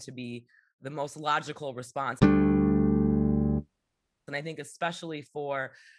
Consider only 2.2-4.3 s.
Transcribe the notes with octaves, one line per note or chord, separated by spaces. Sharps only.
D2 G3 A3 D4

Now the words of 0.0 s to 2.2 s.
to be the most logical response.